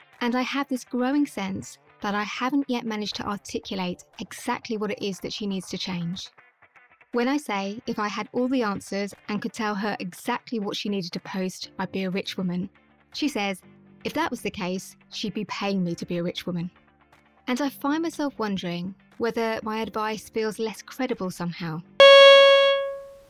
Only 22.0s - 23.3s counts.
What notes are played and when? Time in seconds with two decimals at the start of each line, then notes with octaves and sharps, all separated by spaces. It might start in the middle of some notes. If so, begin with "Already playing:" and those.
Already playing: C#5